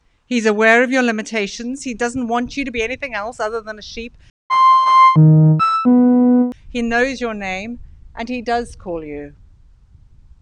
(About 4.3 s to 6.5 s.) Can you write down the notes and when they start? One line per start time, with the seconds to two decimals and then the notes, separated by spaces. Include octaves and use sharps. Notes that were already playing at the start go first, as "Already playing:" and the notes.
4.50 C6
4.86 C6
5.16 D#3
5.60 E6
5.85 B3